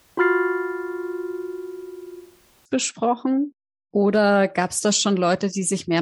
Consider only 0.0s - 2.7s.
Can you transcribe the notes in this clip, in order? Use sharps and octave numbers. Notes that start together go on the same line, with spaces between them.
F4 F#4 B5 F6 A6 C7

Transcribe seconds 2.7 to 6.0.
besprochen? Oder gab es da schon Leute, die sich mehr